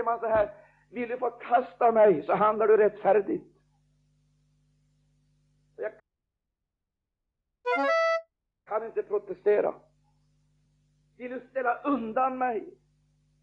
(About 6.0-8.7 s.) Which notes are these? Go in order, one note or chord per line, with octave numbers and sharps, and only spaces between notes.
B4
F5
C#4
C#5
E5